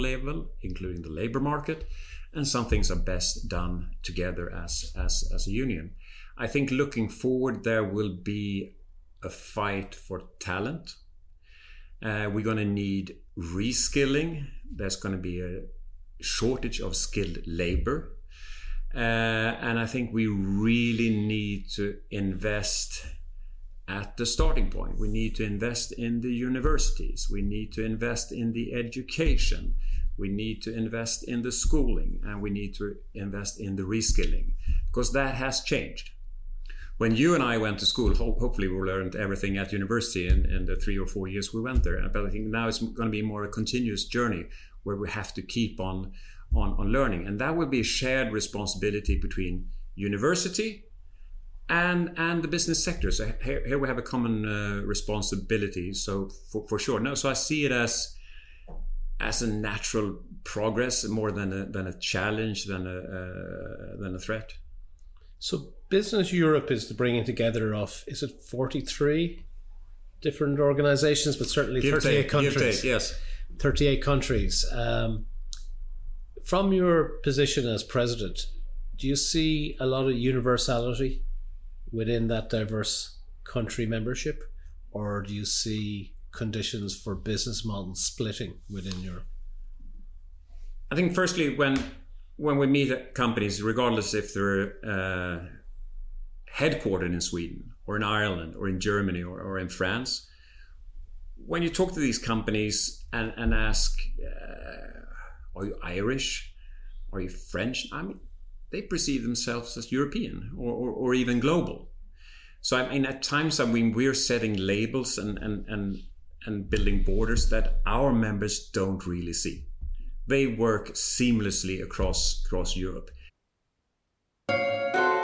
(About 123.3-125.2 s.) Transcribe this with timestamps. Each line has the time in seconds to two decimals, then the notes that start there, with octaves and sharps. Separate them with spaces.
124.49 C#5 F5
124.94 F#4 A4 C5